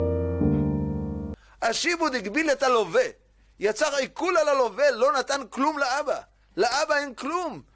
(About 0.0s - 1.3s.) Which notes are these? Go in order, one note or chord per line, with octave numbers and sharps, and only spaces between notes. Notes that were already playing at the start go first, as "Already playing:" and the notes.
Already playing: F2 E3 A#3 A#4 D5
D2 D3 G3 A#3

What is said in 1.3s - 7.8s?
השיבוד הגביל את הלווה. יצר עיכול על הלווה, לא נתן כלום לאבא. לאבא אין כלום.